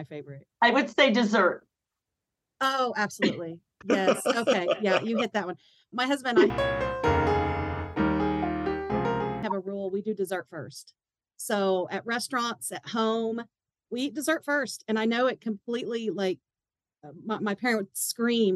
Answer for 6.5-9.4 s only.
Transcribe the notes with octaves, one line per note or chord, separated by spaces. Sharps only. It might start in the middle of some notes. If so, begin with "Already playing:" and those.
Already playing: C2 A#2 G3
C#5
C5
F1 D#2 C#3 A#4
G#4
D#2 D#3 G3 A#4
G#4
F4
G4
C#2 C3 F3 G#4
A#4
G#4